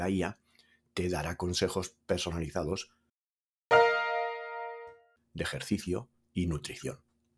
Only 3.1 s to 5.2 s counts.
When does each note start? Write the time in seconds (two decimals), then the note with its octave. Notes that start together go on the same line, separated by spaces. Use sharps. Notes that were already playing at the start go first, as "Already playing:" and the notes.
3.71 A#4 D#5 F5 F6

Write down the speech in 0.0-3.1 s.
la IA, te dará consejos personalizados